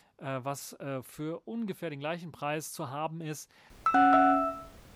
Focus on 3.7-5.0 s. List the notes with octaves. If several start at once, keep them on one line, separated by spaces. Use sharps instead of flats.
E6
C#4 F#5 F#6
E5 E6